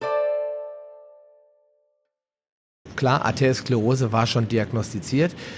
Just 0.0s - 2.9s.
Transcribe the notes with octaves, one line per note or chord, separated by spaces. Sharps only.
A4 C5 D5 E5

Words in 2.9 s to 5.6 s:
klar, Arteriosklerose war schon diagnostiziert